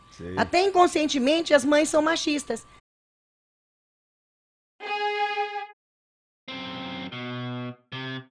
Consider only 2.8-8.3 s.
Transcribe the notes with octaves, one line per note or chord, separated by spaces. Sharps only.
G#4
F#2 C4
B2
C3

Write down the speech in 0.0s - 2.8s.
Sei. Até inconscientemente as mães são machistas.